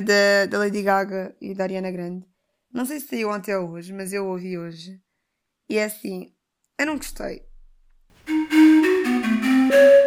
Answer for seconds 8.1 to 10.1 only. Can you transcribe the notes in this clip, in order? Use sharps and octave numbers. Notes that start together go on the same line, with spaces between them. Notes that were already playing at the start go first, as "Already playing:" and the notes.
D#4
D#4
F#4
B3
A3
C4
C#5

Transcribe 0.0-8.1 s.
da, da Lady Gaga e da Ariana Grande. Não sei se saiu ontem ou hoje, mas eu ouvi hoje. E é assim, eu não gostei.